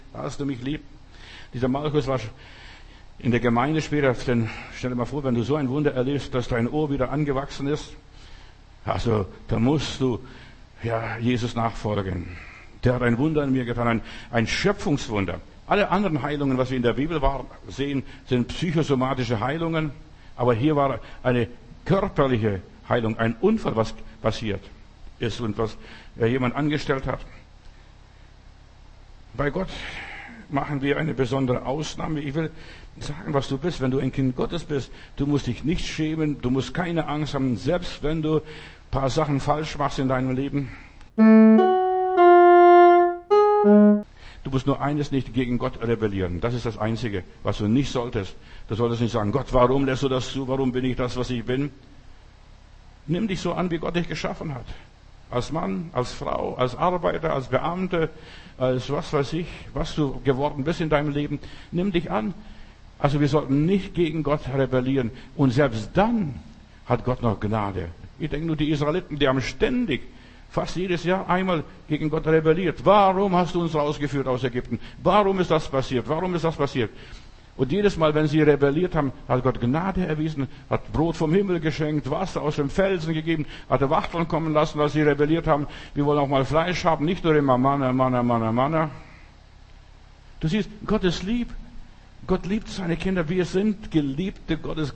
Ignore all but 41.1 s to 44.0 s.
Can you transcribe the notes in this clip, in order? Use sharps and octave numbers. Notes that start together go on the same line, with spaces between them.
A3
F#4
F4
G#4
G#3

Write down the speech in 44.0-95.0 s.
Du musst nur eines nicht gegen Gott rebellieren. Das ist das Einzige, was du nicht solltest. Du solltest nicht sagen, Gott, warum lässt du das zu? Warum bin ich das, was ich bin? Nimm dich so an, wie Gott dich geschaffen hat. Als Mann, als Frau, als Arbeiter, als Beamte, als was weiß ich, was du geworden bist in deinem Leben. Nimm dich an. Also wir sollten nicht gegen Gott rebellieren. Und selbst dann hat Gott noch Gnade. Ich denke nur die Israeliten, die haben ständig, fast jedes Jahr einmal gegen Gott rebelliert. Warum hast du uns rausgeführt aus Ägypten? Warum ist das passiert? Warum ist das passiert? Und jedes Mal, wenn sie rebelliert haben, hat Gott Gnade erwiesen, hat Brot vom Himmel geschenkt, Wasser aus dem Felsen gegeben, hat Wachteln kommen lassen, als sie rebelliert haben. Wir wollen auch mal Fleisch haben, nicht nur immer Manna, Manna, Manna, Manna. Du siehst, Gott ist lieb. Gott liebt seine Kinder. Wir sind Geliebte Gottes.